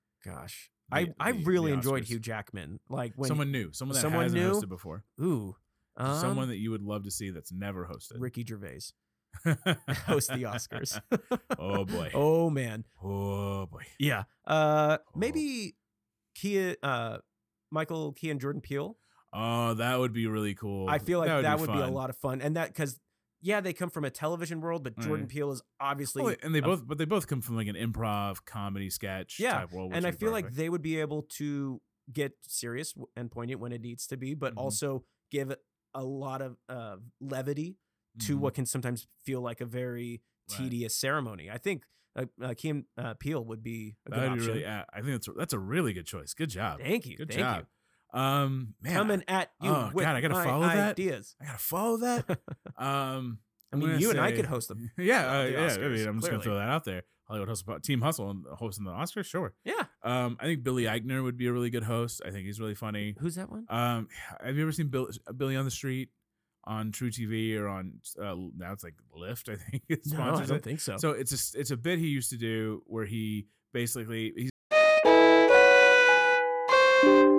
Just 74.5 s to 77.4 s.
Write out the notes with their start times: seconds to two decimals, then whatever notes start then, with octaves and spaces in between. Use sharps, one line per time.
74.72 D#5
75.05 E4 A4 B4 G#5
75.50 B4 C#5 F#5
76.09 G#5
76.69 C5 C6 C#6
77.03 D4 G4